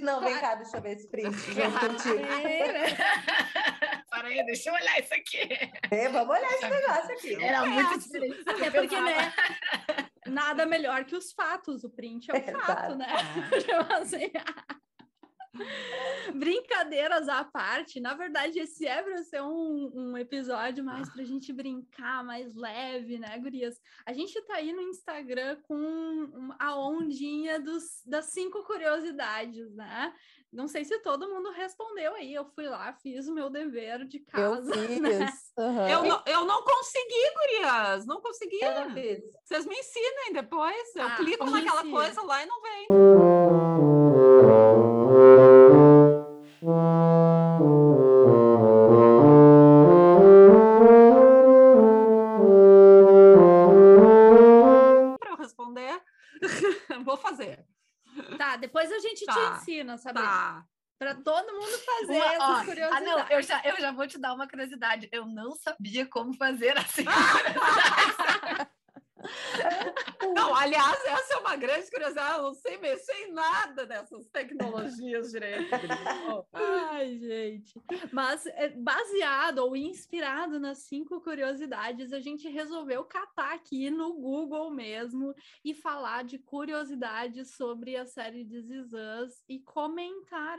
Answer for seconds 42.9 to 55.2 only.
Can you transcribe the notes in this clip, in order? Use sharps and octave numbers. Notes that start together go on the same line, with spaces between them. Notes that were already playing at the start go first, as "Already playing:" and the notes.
Already playing: G3
F3
E3
D3
C3
A2
A#2
C3
C3
D3
E3
D3
C3
A#2
A2
A#2
D3
F3
G3
A3
A#3
C4
C4
A3
A3
G3
G3
F3
G3
A3
A#3
C4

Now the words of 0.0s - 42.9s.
não, vem cá, deixa eu ver esse print junto contigo. Para aí, deixa eu olhar isso aqui. É, vamos olhar esse negócio aqui. Era é. muito diferente. Até porque, né? Nada melhor que os fatos. O print é o é, fato, né? Assim, Brincadeiras à parte, na verdade, esse é para ser um, um episódio mais para a gente brincar, mais leve, né, Gurias? A gente tá aí no Instagram com a ondinha dos, das cinco curiosidades, né? Não sei se todo mundo respondeu aí. Eu fui lá, fiz o meu dever de casa. Eu fiz. Né? Uhum. Eu, não, eu não consegui, Gurias, não consegui. Vocês me ensinem depois. Eu ah, clico naquela ensina. coisa lá e não vem